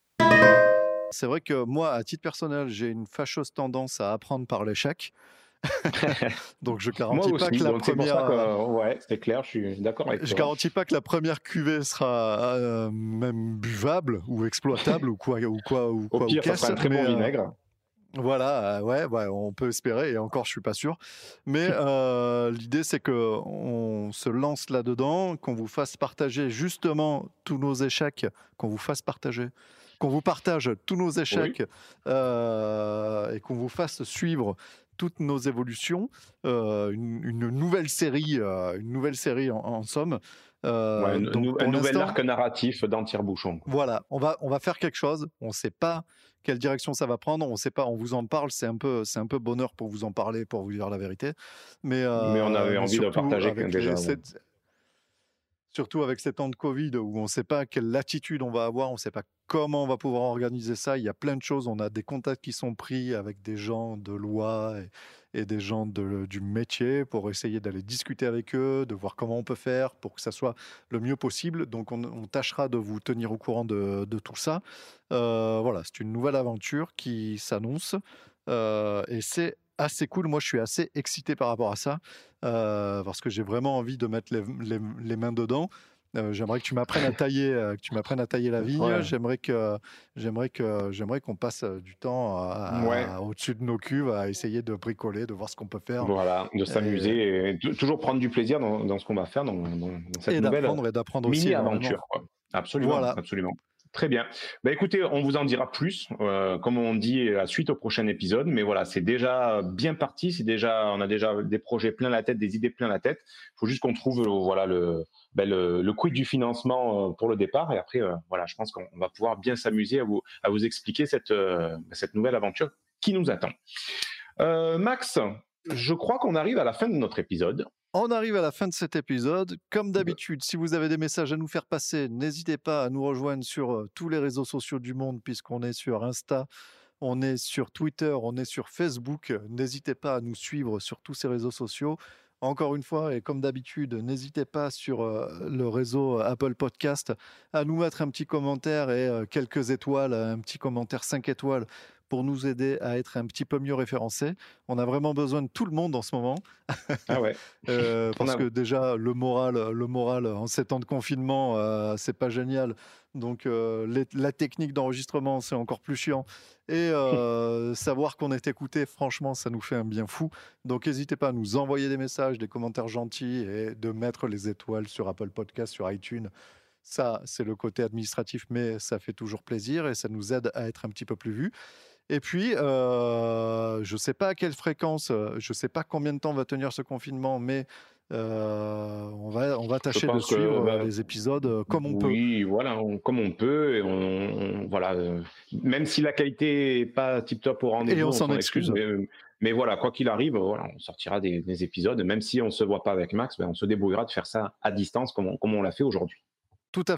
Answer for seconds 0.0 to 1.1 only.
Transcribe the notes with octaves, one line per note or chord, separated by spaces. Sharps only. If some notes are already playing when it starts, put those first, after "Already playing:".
E4
D#5
C5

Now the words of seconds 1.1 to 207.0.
c'est vrai que moi, à titre personnel, j'ai une fâcheuse tendance à apprendre par l'échec. Donc je garantis Moi aussi, pas que la donc première. que, ouais, c'est clair, je suis d'accord avec Je toi. garantis pas que la première cuvée sera euh, même buvable ou exploitable ou quoi ou quoi ou Au quoi ou pire, ça sera un très bon euh, vinaigre. Voilà, euh, ouais, ouais, on peut espérer, et encore, je suis pas sûr. Mais euh, l'idée, c'est que on se lance là-dedans, qu'on vous fasse partager justement tous nos échecs, qu'on vous fasse partager, qu'on vous partage tous nos échecs, euh, et qu'on vous fasse suivre toutes nos évolutions, euh, une, une nouvelle série, euh, une nouvelle série en, en somme. Euh, Ouais, un, donc, nouvel arc narratif dans Tire-Bouchon. voilà, on va, on va faire quelque chose. On ne sait pas quelle direction ça va prendre. On sait pas. On vous en parle. C'est un peu, c'est un peu bonheur pour vous en parler, pour vous dire la vérité. Mais, Mais on avait envie de partager avec déjà, les- ouais. cette- Surtout avec ces temps de Covid où on ne sait pas quelle latitude on va avoir, on ne sait pas comment on va pouvoir organiser ça. Il y a plein de choses. On a des contacts qui sont pris avec des gens de loi et, des gens du métier pour essayer d'aller discuter avec eux, de voir comment on peut faire pour que ça soit le mieux possible. Donc on, tâchera de vous tenir au courant de, de tout ça. Euh, voilà, c'est une nouvelle aventure qui s'annonce euh, et c'est assez cool. Moi, je suis assez excité par rapport à ça euh, parce que j'ai vraiment envie de mettre les, les- les mains dedans. Euh, j'aimerais que tu m'apprennes à tailler, euh, que tu m'apprennes à tailler la vigne. Ouais. J'aimerais que, j'aimerais que, j'aimerais qu'on passe du temps Ouais. au-dessus de nos cuves à essayer de bricoler, de voir ce qu'on peut faire Voilà, de s'amuser et tou- toujours prendre du plaisir dans, dans ce qu'on va faire dans, dans- cette et nouvelle d'apprendre et d'apprendre aussi. mini aventure. quoi. Absolument, Voilà. absolument. Très bien. Bah écoutez, on vous en dira plus, euh, comme on dit, à suite au prochain épisode. Mais voilà, c'est déjà bien parti. C'est déjà, on a déjà des projets plein la tête, des idées plein la tête. Il faut juste qu'on trouve, voilà, le, ben, le, le quid du financement euh, pour le départ. Et après, euh, voilà, je pense qu'on va pouvoir bien s'amuser à vous, à vous expliquer cette, euh, cette nouvelle aventure qui nous attend. Euh, Max, je crois qu'on arrive à la fin de notre épisode. On arrive à la fin de cet épisode. Comme d'habitude, si vous avez des messages à nous faire passer, n'hésitez pas à nous rejoindre sur euh, tous les réseaux sociaux du monde, puisqu'on est sur Insta, on est sur Twitter, on est sur Facebook. N'hésitez pas à nous suivre sur tous ces réseaux sociaux. Encore une fois, et comme d'habitude, n'hésitez pas sur euh, le réseau Apple Podcast à nous mettre un petit commentaire et euh, quelques étoiles, un petit commentaire 5 étoiles pour nous aider à être un petit peu mieux référencés. On a vraiment besoin de tout le monde en ce moment. Ah ouais. Euh, parce a- que déjà le moral, le moral en ces temps de confinement, euh, c'est pas génial. Donc euh, les- la technique d'enregistrement, c'est encore plus chiant. Et euh, savoir qu'on est écouté, franchement, ça nous fait un bien fou. Donc n'hésitez pas à nous envoyer des messages, des commentaires gentils et de mettre les étoiles sur Apple Podcast, sur iTunes. Ça, c'est le côté administratif, mais ça fait toujours plaisir et ça nous aide à être un petit peu plus vus. Et puis, euh, je ne sais pas à quelle fréquence, euh, je ne sais pas combien de temps va tenir ce confinement, mais euh, on, va, on va tâcher de pense que, suivre bah, les épisodes comme on peut. Oui, voilà, on- comme on peut. Et on, on- voilà, même si la qualité est pas tip top au rendez-vous, Et on s'en excuse. Mais, mais voilà, quoi qu'il arrive, voilà, on sortira des, des épisodes. Même si on se voit pas avec Max, ben, on se débrouillera de faire ça à distance, comme on, comme on l'a fait aujourd'hui. Tout à